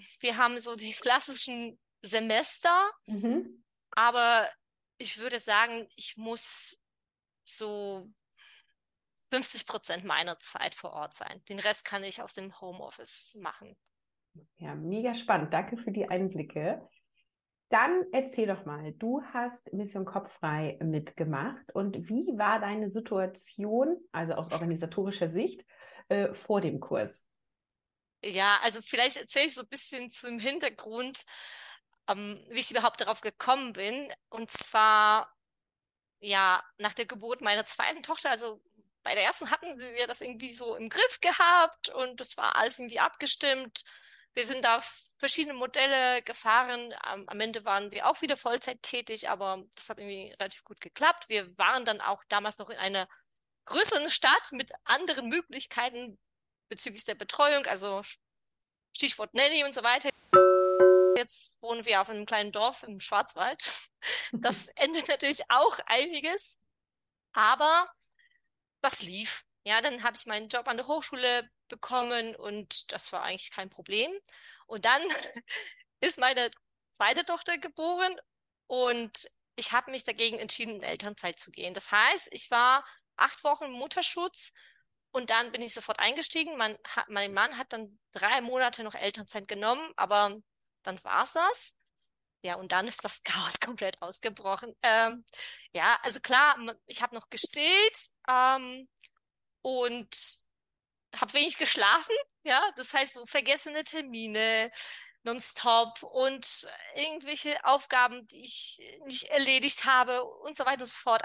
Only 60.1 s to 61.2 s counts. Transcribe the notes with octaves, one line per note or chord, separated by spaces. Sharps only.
F#4 C#5 E6
F#4 C#5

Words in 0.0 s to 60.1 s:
wir haben so die klassischen Semester, mhm. aber ich würde sagen, ich muss so 50 Prozent meiner Zeit vor Ort sein. Den Rest kann ich aus dem Homeoffice machen. Ja, mega spannend. Danke für die Einblicke. Dann erzähl doch mal, du hast Mission Kopffrei mitgemacht und wie war deine Situation, also aus organisatorischer Sicht, äh, vor dem Kurs? Ja, also vielleicht erzähle ich so ein bisschen zum Hintergrund, ähm, wie ich überhaupt darauf gekommen bin. Und zwar, ja, nach der Geburt meiner zweiten Tochter, also bei der ersten hatten wir das irgendwie so im Griff gehabt und das war alles irgendwie abgestimmt. Wir sind da verschiedene Modelle gefahren. Am, am Ende waren wir auch wieder Vollzeit tätig, aber das hat irgendwie relativ gut geklappt. Wir waren dann auch damals noch in einer größeren Stadt mit anderen Möglichkeiten bezüglich der Betreuung, also Stichwort Nanny und so weiter.